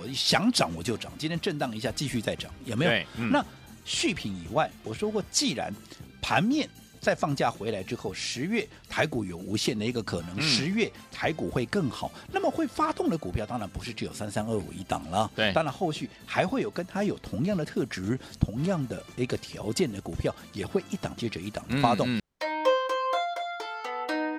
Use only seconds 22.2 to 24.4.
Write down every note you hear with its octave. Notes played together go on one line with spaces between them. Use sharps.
D#4
C5
C5
F5
F5
A4
B3
D#4